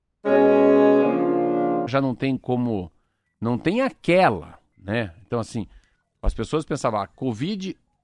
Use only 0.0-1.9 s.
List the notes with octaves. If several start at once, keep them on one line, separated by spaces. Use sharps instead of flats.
B2 G#3 C#4
C#3 F3 A#3 D4 F4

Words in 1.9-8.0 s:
já não tem como não tem aquela, né? Então assim, as pessoas pensavam, a COVID